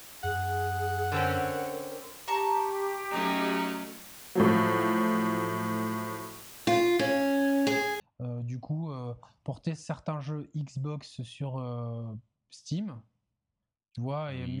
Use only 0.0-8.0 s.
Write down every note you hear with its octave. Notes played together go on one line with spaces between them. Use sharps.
F#2 G#4 F#5
D3 C4 C#4 A#4
G4 A5 A#5 C#6
F#3 A3 C#4 D#4
A2 F3 F#3
F4
C#4
G#4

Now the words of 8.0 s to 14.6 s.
Du coup, porter certains jeux Xbox sur Steam, tu vois, et Oui.